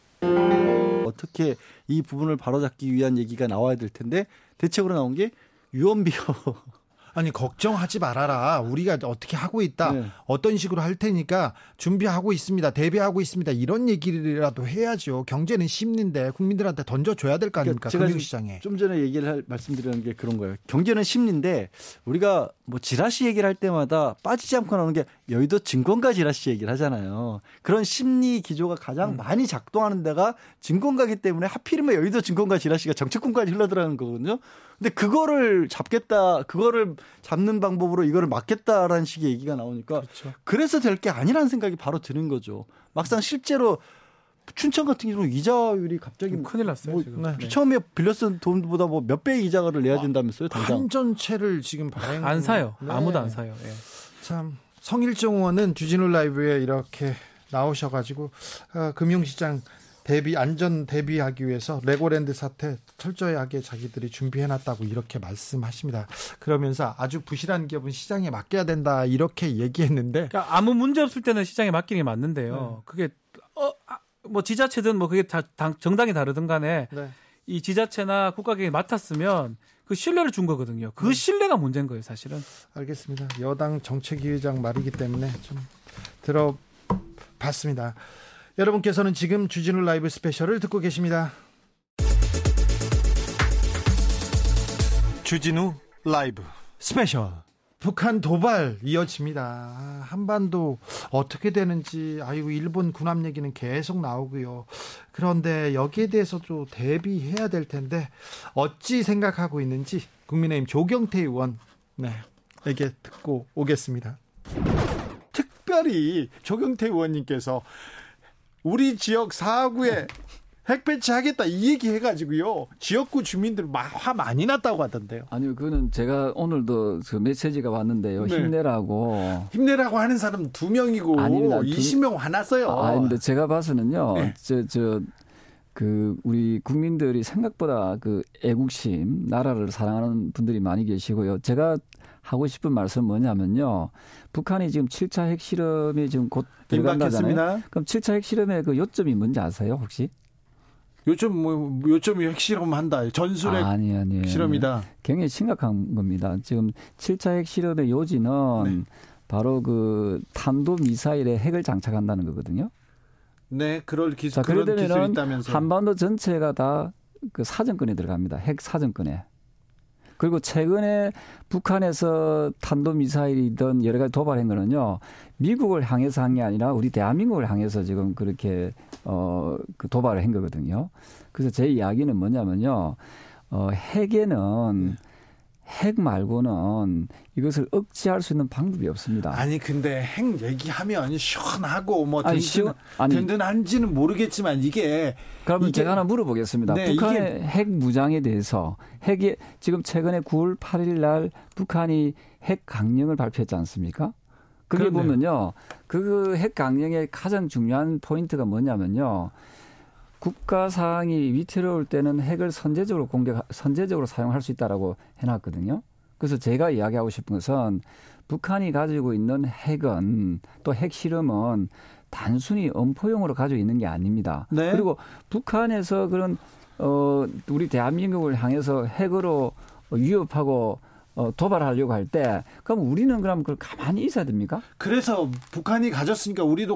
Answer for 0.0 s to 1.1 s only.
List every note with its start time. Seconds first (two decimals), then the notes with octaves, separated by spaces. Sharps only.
0.22 F3
0.36 G3
0.51 G3
0.65 A#3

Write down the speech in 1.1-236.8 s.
어떻게 이 부분을 바로잡기 위한 얘기가 나와야 될 텐데 대책으로 나온 게 유언비어 아니 걱정하지 말아라. 우리가 어떻게 하고 있다. 네. 어떤 식으로 할 테니까 준비하고 있습니다. 대비하고 있습니다. 이런 얘기라도 해야죠. 경제는 심리인데 국민들한테 던져줘야 될거 아닙니까? 제가 금융시장에. 좀 전에 얘기를 할, 말씀드리는 게 그런 거예요. 경제는 심리인데 우리가 뭐 지라시 얘기를 할 때마다 빠지지 않고 나오는 게 여의도 증권가 지라시 얘기를 하잖아요. 그런 심리 기조가 가장 많이 작동하는 데가 증권가기 때문에 하필이면 여의도 증권가 지라시가 정치권까지 흘러들어가는 거거든요. 근데 그거를 잡겠다, 그거를 잡는 방법으로 이거를 막겠다라는 식의 얘기가 나오니까 그래서 될게 아니라는 생각이 바로 드는 거죠. 막상 실제로 춘천 같은 경우는 이자율이 갑자기 큰일 났어요, 뭐 지금. 네. 처음에 빌렸던 돈보다 뭐몇 배의 이자를 내야 된다면서요, 당장. 한전채를 지금 발행 안 사요. 네. 아무도 안 사요. 예. 참 성일정 의원은 주진우 라이브에 이렇게 나오셔가지고 아, 금융시장 대비 안전 대비하기 위해서 레고랜드 사태 철저하게 자기들이 준비해놨다고 이렇게 말씀하십니다. 그러면서 아주 부실한 기업은 시장에 맡겨야 된다 이렇게 얘기했는데 그러니까 아무 문제 없을 때는 시장에 맡기는 게 맞는데요. 네. 그게 어, 아, 뭐 지자체든 뭐 그게 다 당- 정당이 다르든 간에 네. 이 지자체나 국가기관이 맡았으면 그 신뢰를 준 거거든요. 그 신뢰가 문제인 거예요, 사실은. 알겠습니다. 여당 정책위의장 말이기 때문에 좀 들어봤습니다. 여러분께서는 지금 주진우 라이브 스페셜을 듣고 계십니다. 주진우 라이브 스페셜. 북한 도발 이어집니다. 한반도 어떻게 되는지 아이고 일본 군함 얘기는 계속 나오고요. 그런데 여기에 대해서도 대비해야 될 텐데 어찌 생각하고 있는지 국민의힘 조경태 의원 네, 에게 듣고 오겠습니다. 특별히 조경태 의원님께서 우리 지역 4구에 핵 배치 하겠다 이 얘기 해가지고요 지역구 주민들 마- 화 많이 났다고 하던데요. 아니요, 그거는 제가 오늘도 그 메시지가 왔는데요. 네. 힘내라고. 힘내라고 하는 사람 두 명이고 아닙니다. 두- 20명 화났어요. 아, 근데 제가 봐서는요, 네. 저, 저, 그, 우리 국민들이 생각보다 그 애국심, 나라를 사랑하는 분들이 많이 계시고요. 제가 하고 싶은 말씀 은 뭐냐면요. 북한이 지금 7차 핵실험이 지금 곧 들어간다잖아요. 임박했습니다. 그럼 7차 핵실험의 그 요점이 뭔지 아세요, 혹시? 요점 뭐 요점이 핵실험 한다. 전술핵 아니, 아니. 실험이다. 굉장히 심각한 겁니다. 지금 7차 핵실험의 요지는 네. 바로 그 탄도 미사일에 핵을 장착한다는 거거든요. 네, 그럴 기술 자, 그런 기술이 은 있다면서. 한반도 전체가 다그 사정권에 들어갑니다. 핵 사정권에. 그리고 최근에 북한에서 탄도 미사일이든 여러 가지 도발한 거는요. 미국을 향해서 한게 아니라 우리 대한민국을 향해서 지금 그렇게 어그 도발을 한 거거든요. 그래서 제 이야기는 뭐냐면요. 어 핵에는 핵 말고는 이것을 억제할 수 있는 방법이 없습니다. 아니 근데 핵 얘기하면 시원하고 뭐 아니, 든든, 아니. 든든한지는 모르겠지만 이게 그러면 이게- 제가 하나 물어보겠습니다. 네, 북한의 핵 무장에 대해서 핵이 지금 최근에 9월 8일 날 북한이 핵 강령을 발표했지 않습니까? 그게 그렇네요. 보면요. 그핵 강령의 가장 중요한 포인트가 뭐냐면요. 국가 사항이 위태로울 때는 핵을 선제적으로 공격, 선제적으로 사용할 수 있다라고 해놨거든요. 그래서 제가 이야기하고 싶은 것은 북한이 가지고 있는 핵은 또 핵실험은 단순히 엄포용으로 가지고 있는 게 아닙니다. 네. 그리고 북한에서 그런 어 우리 대한민국을 향해서 핵으로 위협하고 어 도발하려고 할때 그럼 우리는 그럼 그걸 가만히 있어야 됩니까? 그래서 북한이 가졌으니까 우리도